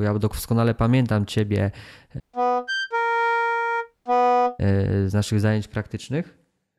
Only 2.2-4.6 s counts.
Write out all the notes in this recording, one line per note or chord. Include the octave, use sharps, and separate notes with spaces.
B3
G6
A#4
B3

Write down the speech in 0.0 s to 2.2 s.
Ja doskonale pamiętam ciebie e,